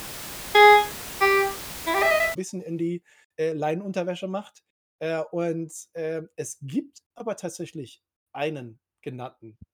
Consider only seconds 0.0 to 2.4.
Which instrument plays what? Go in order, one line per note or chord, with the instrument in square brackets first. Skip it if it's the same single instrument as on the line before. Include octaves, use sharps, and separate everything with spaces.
[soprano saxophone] G#4
G4
E4
G4
E5
D#5
E5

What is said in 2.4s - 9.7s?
bisschen in die äh, Leinenunterwäsche macht. Äh, und äh, es gibt aber tatsächlich einen genannten